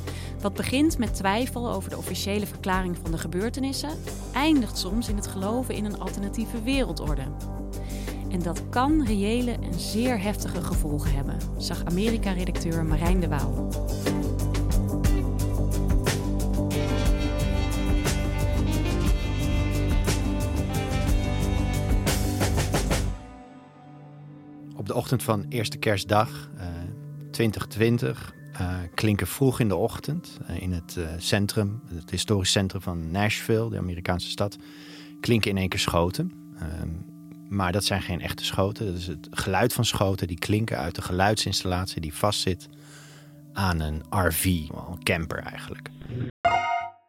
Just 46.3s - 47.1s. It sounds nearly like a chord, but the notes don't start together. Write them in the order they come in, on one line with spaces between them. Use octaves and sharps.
F5 D#6 A#5 F#5